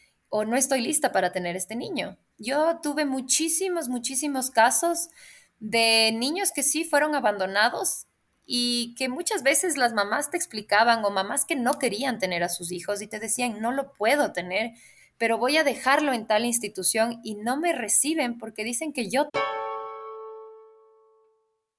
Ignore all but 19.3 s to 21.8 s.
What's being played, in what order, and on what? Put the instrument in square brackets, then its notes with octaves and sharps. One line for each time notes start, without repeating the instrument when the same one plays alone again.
[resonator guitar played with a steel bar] A4 C#5 G5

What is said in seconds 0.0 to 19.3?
o no estoy lista para tener este niño. Yo tuve muchísimos, muchísimos casos de niños que sí fueron abandonados y que muchas veces las mamás te explicaban o mamás que no querían tener a sus hijos y te decían, no lo puedo tener, pero voy a dejarlo en tal institución y no me reciben porque dicen que yo